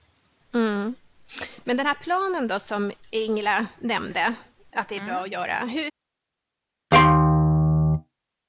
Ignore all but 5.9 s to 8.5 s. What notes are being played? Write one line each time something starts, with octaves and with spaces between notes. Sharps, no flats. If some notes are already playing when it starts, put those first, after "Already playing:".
D#2 F5 G5 C6